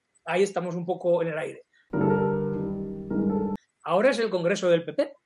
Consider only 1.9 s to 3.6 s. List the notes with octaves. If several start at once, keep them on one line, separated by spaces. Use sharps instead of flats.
G2 D3 G3 A#4
A4
A#4
F#2 D#3 G3
G2 D#3 G#3 A#4
A4